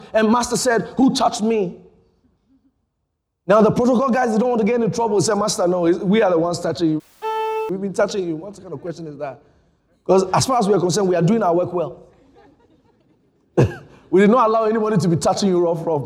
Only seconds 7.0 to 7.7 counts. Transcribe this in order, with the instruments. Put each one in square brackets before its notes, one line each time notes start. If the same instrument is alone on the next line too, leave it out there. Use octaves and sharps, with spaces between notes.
[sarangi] A4